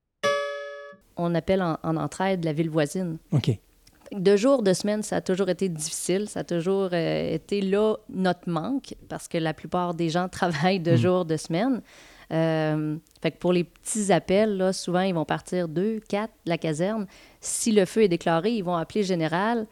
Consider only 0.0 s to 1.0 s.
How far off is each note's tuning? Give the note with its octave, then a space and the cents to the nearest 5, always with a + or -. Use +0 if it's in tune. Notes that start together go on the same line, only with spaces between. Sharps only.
G#4 +40 D5 -45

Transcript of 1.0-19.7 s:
on appelle en, en entraide la ville voisine. OK. De jour, de semaine, ça a toujours été difficile. Ça a toujours euh, été là notre manque parce que la plupart des gens travaillent de jour, de semaine. Euh, fait que pour les petits appels, là, souvent, ils vont partir deux, quatre de la caserne. Si le feu est déclaré, ils vont appeler général.